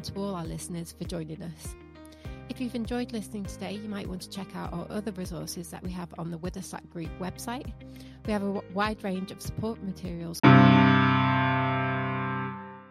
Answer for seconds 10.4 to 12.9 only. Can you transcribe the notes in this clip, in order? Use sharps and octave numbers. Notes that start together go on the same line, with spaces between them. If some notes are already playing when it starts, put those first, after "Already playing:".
G2 C3